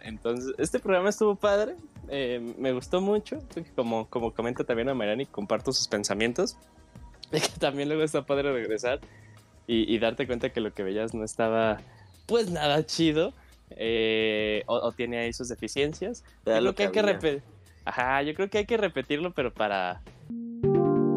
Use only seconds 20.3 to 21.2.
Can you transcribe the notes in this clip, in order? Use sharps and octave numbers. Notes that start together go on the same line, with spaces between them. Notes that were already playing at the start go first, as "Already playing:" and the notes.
Already playing: A#3
D3 G3 A#3 G4
F4
D4
A#3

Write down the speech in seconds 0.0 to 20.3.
Entonces, este programa estuvo padre. Eh, me gustó mucho. Como, como comenta también a Mariani, comparto sus pensamientos. que también luego está padre regresar y, darte cuenta que lo que veías no estaba, pues nada chido. Eh, o, tiene ahí sus deficiencias. Yo creo que, hay que. Ajá, yo creo que hay que repetirlo, pero para,